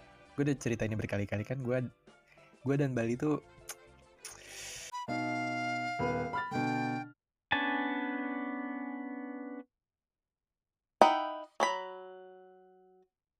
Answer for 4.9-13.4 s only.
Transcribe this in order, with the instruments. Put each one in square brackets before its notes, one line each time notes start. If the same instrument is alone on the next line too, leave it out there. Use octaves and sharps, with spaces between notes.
[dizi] B5
[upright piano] B2 D#4 [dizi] F5
[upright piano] D#1 B3 B4
B5 F6 A6
[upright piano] B2 D3 [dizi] G5
[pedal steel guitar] B3 C#4 D4 G#5 A5
[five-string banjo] D#4 E4 F#5 G5 B5
F#3 A#5 B5